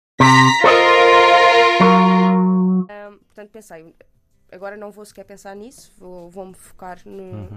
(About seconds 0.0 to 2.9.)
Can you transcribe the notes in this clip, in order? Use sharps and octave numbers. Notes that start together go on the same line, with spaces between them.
C3 A#5 B6
F4 A4 A#4 C5 D#5
F#3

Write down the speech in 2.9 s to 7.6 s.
Portanto, pensei, agora não vou sequer pensar nisso, vou- vou-me focar no- Uhum.